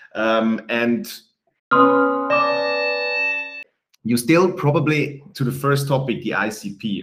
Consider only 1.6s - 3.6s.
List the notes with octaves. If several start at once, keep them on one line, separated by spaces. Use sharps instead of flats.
B3 C#4 C6 D#6 F6
D5 A5 D6 A#6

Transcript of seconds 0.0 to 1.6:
um, and